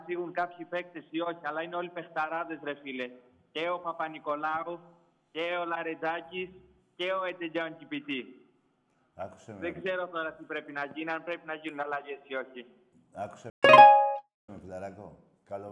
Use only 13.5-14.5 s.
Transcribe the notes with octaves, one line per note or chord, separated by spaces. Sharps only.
C#5 D#5 G#5 C6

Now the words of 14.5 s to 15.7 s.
με, φιλαράκο. Καλό